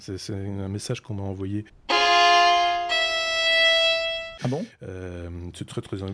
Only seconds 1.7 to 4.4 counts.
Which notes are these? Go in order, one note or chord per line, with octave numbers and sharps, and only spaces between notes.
F4 G#4
E5